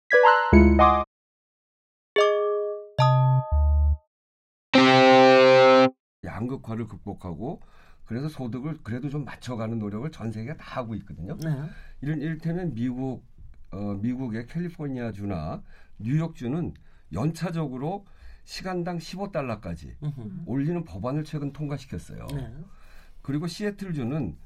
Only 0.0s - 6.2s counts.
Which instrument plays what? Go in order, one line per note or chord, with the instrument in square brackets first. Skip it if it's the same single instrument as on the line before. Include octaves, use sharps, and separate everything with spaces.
[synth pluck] B4 D5 G#6 B6
A5 A#5 C6 E6 F#6
D2 G#3 E4 F4 C#7
D#5 F#5 G#5 C6 D6 D#6
[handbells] G#4 D#5 D6
[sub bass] C3 [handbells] D#5 A5 D#6
[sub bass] D2
[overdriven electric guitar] C4 G4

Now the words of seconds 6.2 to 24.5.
양극화를 극복하고 그래서 소득을 그래도 좀 맞춰가는 노력을 전 세계가 다 하고 있거든요. 네. 이런 이를테면 미국 어, 미국의 캘리포니아 주나 뉴욕 주는 연차적으로 시간당 15달러까지 음흠. 올리는 법안을 최근 통과시켰어요. 네. 그리고 시애틀주는